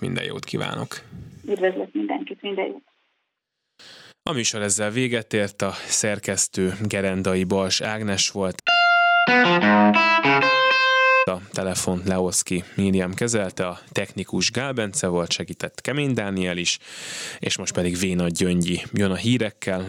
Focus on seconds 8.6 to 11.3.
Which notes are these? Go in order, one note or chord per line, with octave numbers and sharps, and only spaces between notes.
F5
B3
F3
G#2
E4
C#3
C5
C5